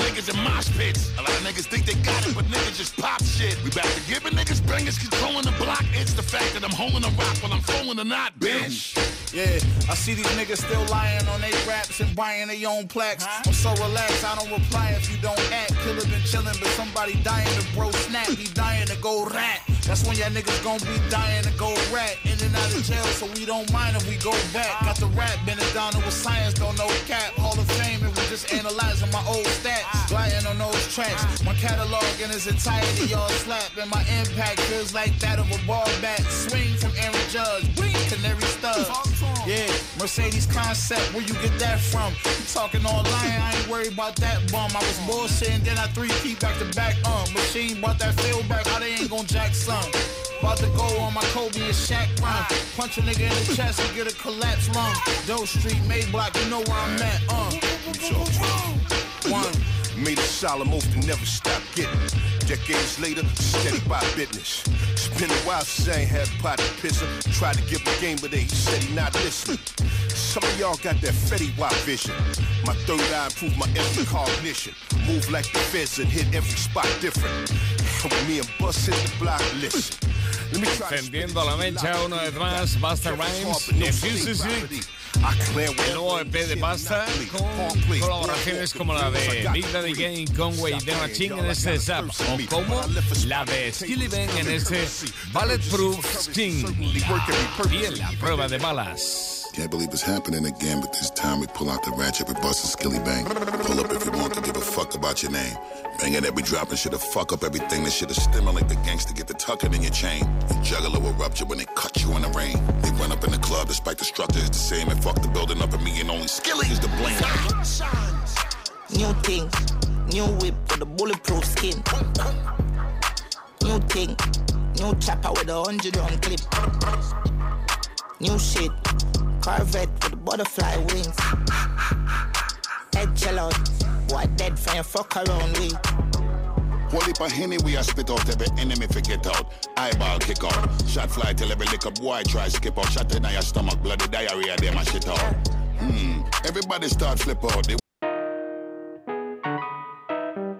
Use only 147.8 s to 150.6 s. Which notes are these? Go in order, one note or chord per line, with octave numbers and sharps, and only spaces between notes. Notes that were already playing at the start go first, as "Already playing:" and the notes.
D#4 F4 A#4 D#5
B3 G#4
D3 F#5 A#5 C#6
B5 D#6
D#4 B4 E5
G3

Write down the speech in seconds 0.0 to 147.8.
niggas in mosh pits. A lot of niggas think they got it, but niggas just pop shit. We back to giving niggas bangers controlling the block. It's the fact that I'm holding a rock while I'm throwing a knot, bitch. Yeah, I see these niggas still lying on their raps and buying their own plaques. I'm so relaxed, I don't reply if you don't act. Killer been chillin', but somebody dying to bro snap. He dying to go rat. That's when y'all niggas gon' be dying to go rat. In and out of jail, so we don't mind if we go back. Got the rap, been it down with science, don't know cap. Hall of Fame, and we just analyzing my old stats. Gliding on those tracks. My catalog in its entirety, y'all slap. And my impact feels like that of a ball bat. Swing from Aaron Judge, Mercedes concept, where you get that from? Talking online, I ain't worried about that bum. I was bullshitting, then I three keep back to back. Uh, machine brought that feel back, how they ain't gon' jack some. About to go on my Kobe and Shaq run. Punch a nigga in the chest and get a collapse lung. Doe Street, Mayblock, you know where I'm at. Uh, one. Made a solemn oath to never stop getting. Decades later, steady by business. It's been a while since I ain't had pot to piss her. Tried to give a game, but they said he not listening. Some of y'all got that Fetty Wap vision. My third eye improved my every cognition. Move like the feds and hit every spot different. Me and Bus hit the block, listen. Let me try to Encendiendo la mecha una vez más, Busta Rhymes, The Fuse Is Lit. El nuevo EP de Basta con colaboraciones como la de Big Daddy Kane, Conway The Machine en este Zap o como la de Skilly Ben en este Bulletproof Sting. Y en la prueba de balas. Can't believe it's happening again, but this time we pull out the ratchet, we bust a Skillibeng. Pull up if you want to give a fuck about your name. Banging that we dropping shit'll fuck up everything. This shit'll stimulate the gangster, get the tucking in your chain. The juggler will rupture when they cut you in the rain. They run up in the club despite the structure is the same and fuck the building up and me and only skilly is the blame. New thing, new whip with a bulletproof skin. New thing, New chopper with a hundred round clip. New shit. Corvette with butterfly wings. Head chill out. Dead friend fuck around. Whole heap of henny we a spit out every enemy forget out. Eyeball kick out. Shot fly till every lick up boy try skip out. Shot in your stomach, bloody diarrhea, them a shit out. Hmm, everybody start flip out. The